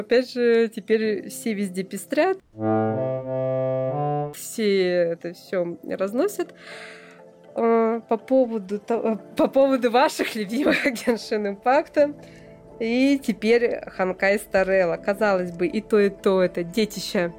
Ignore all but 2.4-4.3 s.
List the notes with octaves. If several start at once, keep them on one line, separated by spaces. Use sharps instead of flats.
A2
C3
C3
D3